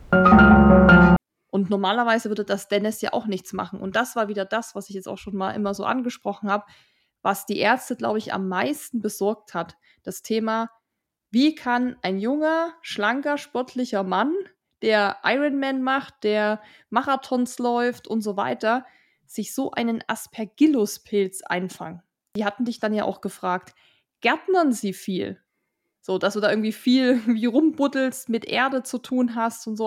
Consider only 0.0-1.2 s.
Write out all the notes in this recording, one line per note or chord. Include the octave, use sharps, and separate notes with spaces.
F#3 F6
D#6
C#2
F6
C#2
F#3
F3 F6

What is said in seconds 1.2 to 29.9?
Und normalerweise würde das Dennis ja auch nichts machen. Und das war wieder das, was ich jetzt auch schon mal immer so angesprochen habe, was die Ärzte, glaube ich, am meisten besorgt hat. Das Thema, wie kann ein junger, schlanker, sportlicher Mann, der Ironman macht, der Marathons läuft und so weiter, sich so einen Aspergillus-Pilz einfangen? Die hatten dich dann ja auch gefragt, gärtnern sie viel? So, dass du da irgendwie viel wie rumbuddelst, mit Erde zu tun hast und so.